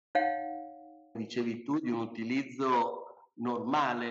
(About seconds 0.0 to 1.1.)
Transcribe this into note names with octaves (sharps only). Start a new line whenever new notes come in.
D#4 C#5 F5 F#5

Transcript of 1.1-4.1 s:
dicevi tu, di un utilizzo normale,